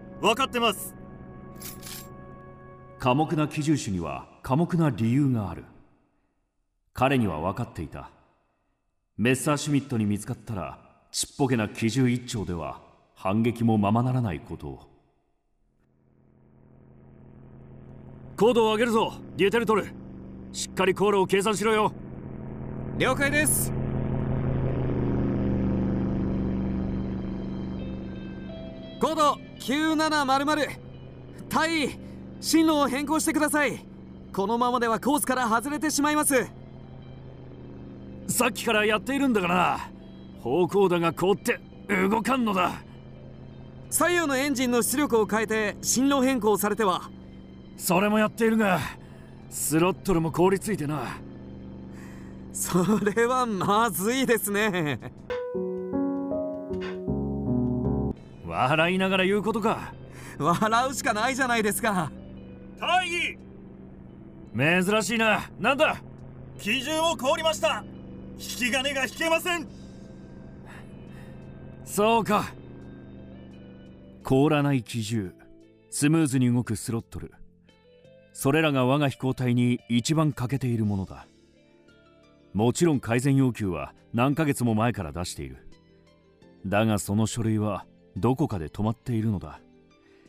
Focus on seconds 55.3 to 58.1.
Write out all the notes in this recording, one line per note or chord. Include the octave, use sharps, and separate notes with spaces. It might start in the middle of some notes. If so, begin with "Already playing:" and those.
Already playing: B4
F#3
C#4
D#5
F#3
C#2
B2
C#2